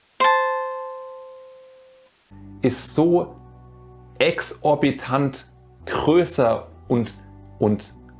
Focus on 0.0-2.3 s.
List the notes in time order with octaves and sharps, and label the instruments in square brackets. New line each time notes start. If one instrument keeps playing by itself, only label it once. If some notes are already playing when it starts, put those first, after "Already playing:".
[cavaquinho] C5 A5